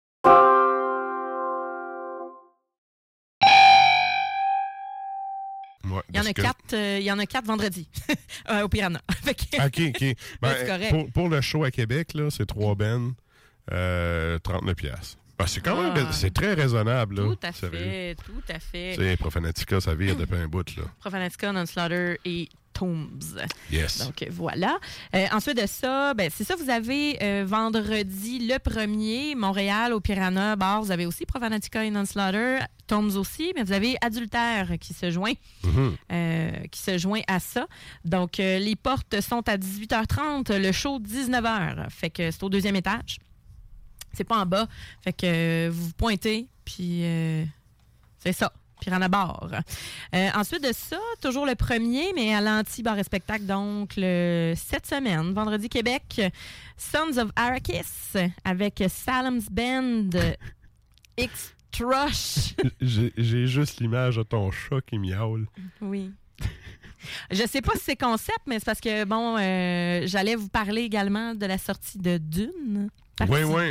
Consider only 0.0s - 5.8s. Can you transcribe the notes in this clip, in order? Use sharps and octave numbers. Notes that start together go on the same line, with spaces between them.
C4 F4 G4 G5
G5 G#5